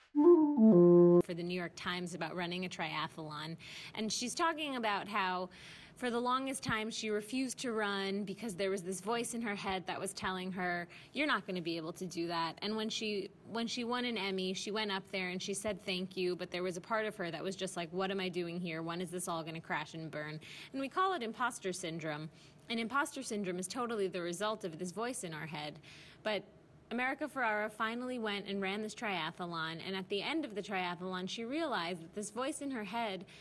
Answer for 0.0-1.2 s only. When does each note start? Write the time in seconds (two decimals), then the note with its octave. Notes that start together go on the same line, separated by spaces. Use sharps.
0.15 D4
0.24 F4
0.34 D#4
0.43 D4
0.57 A3
0.72 F3